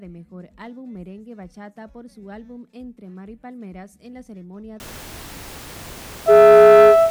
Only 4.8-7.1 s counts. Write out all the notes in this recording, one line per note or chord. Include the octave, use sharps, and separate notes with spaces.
G#4 E5